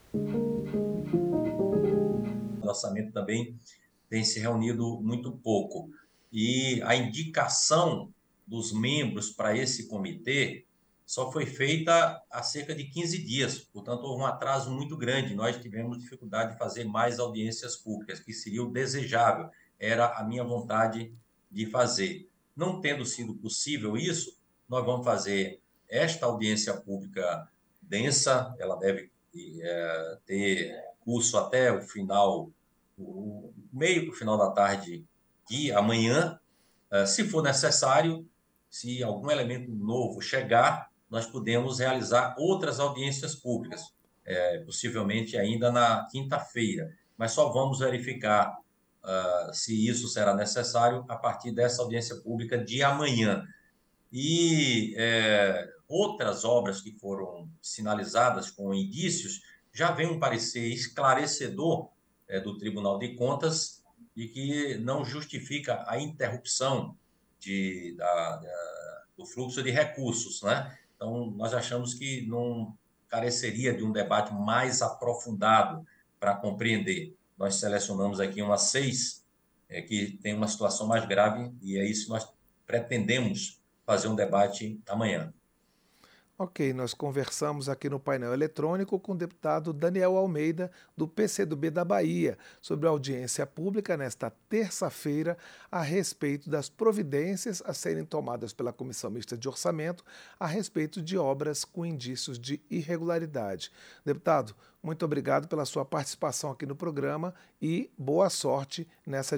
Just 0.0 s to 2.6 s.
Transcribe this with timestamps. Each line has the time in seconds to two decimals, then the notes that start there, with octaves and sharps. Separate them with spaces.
0.14 D3 G3 G#3 G#4
0.34 A#3 A#4
0.54 D3 G3
0.73 G#3 G#4
0.94 D3 F3
1.13 F3 F4
1.32 A#2 G3 D#4
1.46 D#4
1.59 G3 G4
1.72 D3 F3 G#3 G#4
1.83 G4
1.92 G#3 G#4
2.11 A#2 G3